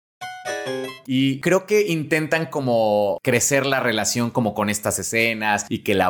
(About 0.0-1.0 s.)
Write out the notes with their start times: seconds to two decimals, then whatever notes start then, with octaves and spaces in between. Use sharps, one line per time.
0.21 F#5 C6
0.45 E4 G#4 D5 D#5 F#5
0.66 C3 G#4
0.84 E5 C6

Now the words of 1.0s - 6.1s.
Y creo que intentan como crecer la relación como con estas escenas y que la